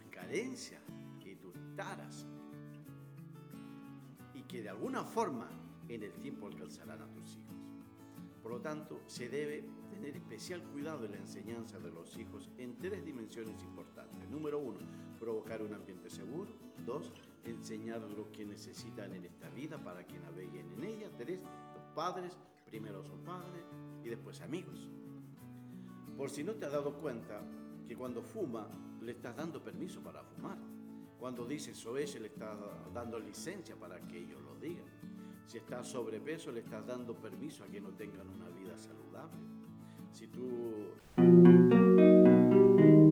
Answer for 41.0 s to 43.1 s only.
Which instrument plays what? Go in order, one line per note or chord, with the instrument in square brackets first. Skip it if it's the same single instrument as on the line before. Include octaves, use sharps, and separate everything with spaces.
[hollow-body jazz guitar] B2 [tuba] F3
[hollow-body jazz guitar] B2
[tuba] F#3 [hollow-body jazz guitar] A#3
[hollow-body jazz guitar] D#4
B2
G3
[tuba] D#3 [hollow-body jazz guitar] G#3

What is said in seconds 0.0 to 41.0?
carencias y tus taras, y que de alguna forma en el tiempo alcanzarán a tus hijos. Por lo tanto, se debe tener especial cuidado en la enseñanza de los hijos en tres dimensiones importantes. Número uno, provocar un ambiente seguro. Dos, enseñar lo que necesitan en esta vida para que naveguen en ella. Tres, los padres, primero son padres y después amigos. Por si no te has dado cuenta, que cuando fuma le estás dando permiso para fumar. Cuando dice se le estás dando licencia para que ellos lo digan. Si estás sobrepeso le estás dando permiso a que no tengan una vida saludable. Si tú